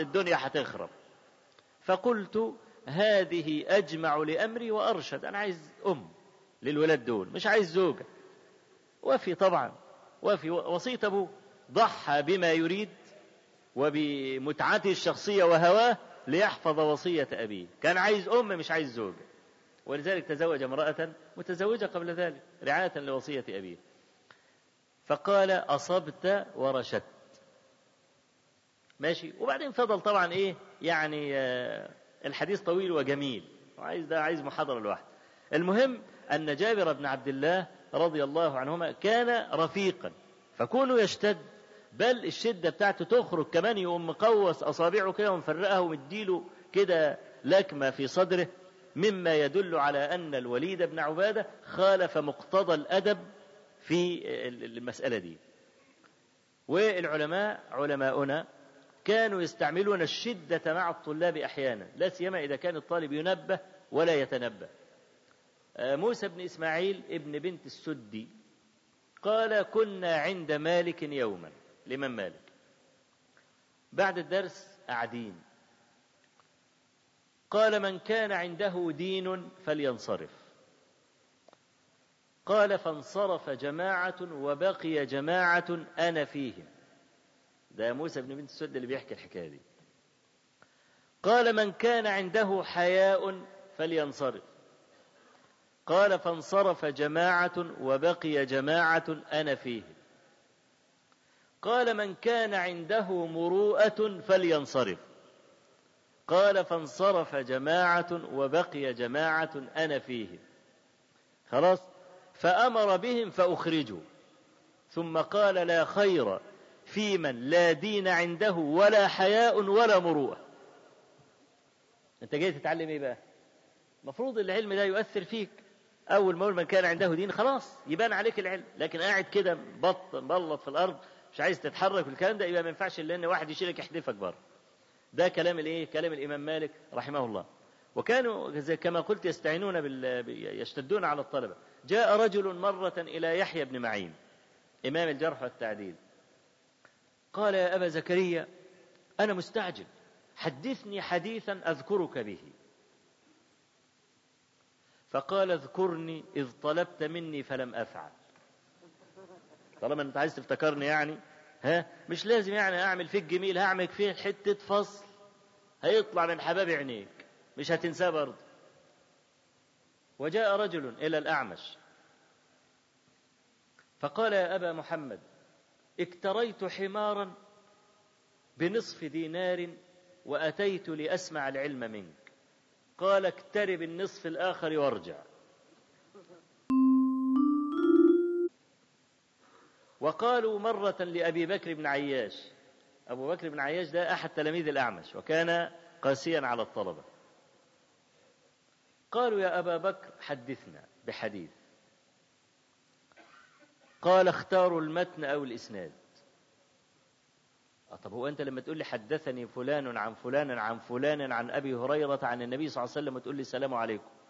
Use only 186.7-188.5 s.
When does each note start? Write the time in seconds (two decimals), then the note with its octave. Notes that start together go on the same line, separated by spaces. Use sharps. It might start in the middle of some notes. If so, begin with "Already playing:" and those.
Already playing: C4
187.36 D4
187.72 E4
187.77 F4
187.83 E4
187.96 F4
188.08 F4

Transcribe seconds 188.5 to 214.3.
وقالوا مرة لأبي بكر بن عياش. أبو بكر بن عياش ده أحد تلاميذ الأعمش وكان قاسيا على الطلبة. قالوا يا أبا بكر حدثنا بحديث. قال اختاروا المتن أو الإسناد. طب هو أنت لما تقول لي حدثني فلان عن فلان عن فلان عن أبي هريرة عن النبي صلى الله عليه وسلم وتقول لي السلام عليكم